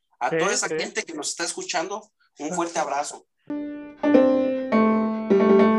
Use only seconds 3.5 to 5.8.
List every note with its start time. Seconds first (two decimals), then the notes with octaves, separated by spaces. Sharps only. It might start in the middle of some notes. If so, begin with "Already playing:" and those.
Already playing: D4
4.03 D4
4.14 C4
4.72 A3
5.30 G3
5.40 A3
5.49 G3
5.59 A3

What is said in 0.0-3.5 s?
A Sí, toda esa sí. gente que nos está escuchando, un fuerte abrazo.